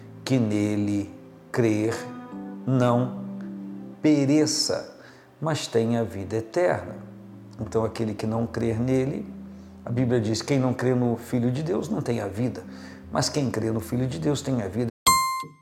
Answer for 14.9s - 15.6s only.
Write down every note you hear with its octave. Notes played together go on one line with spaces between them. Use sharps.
C6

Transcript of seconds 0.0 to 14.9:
que nele crer não pereça, mas tenha vida eterna. Então, aquele que não crer nele, a Bíblia diz: quem não crê no Filho de Deus não tem a vida. Mas quem crê no Filho de Deus tem a vida.